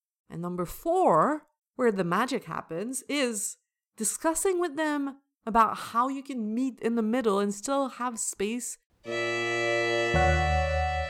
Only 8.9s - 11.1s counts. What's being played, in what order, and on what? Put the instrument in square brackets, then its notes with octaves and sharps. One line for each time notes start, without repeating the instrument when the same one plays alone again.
[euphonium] A#2 [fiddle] D5 E5
[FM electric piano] D#2 C#5 F#5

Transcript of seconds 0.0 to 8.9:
And number four, where the magic happens, is discussing with them about how you can meet in the middle and still have space